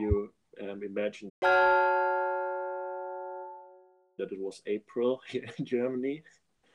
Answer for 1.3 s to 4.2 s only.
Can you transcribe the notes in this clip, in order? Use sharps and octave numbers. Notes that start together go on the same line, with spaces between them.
F#4 C#5 F#5 A5 F6 G#6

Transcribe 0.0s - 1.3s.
you um, imagine